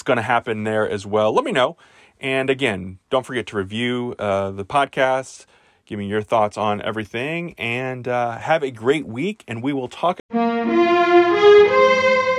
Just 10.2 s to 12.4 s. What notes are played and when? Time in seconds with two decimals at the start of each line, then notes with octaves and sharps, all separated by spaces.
10.33 A#3
10.70 F4
11.36 G#4
11.70 C5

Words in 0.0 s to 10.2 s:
going to happen there as well? Let me know. And again, don't forget to review uh, the podcast Give me your thoughts on everything and uh, have a great week. And we will talk